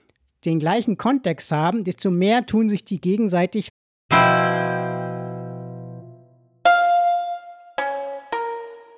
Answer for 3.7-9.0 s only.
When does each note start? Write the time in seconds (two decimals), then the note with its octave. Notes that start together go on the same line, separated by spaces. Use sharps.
4.11 B2 F3 E4 G5
6.65 F5
7.78 C#4
8.32 A#4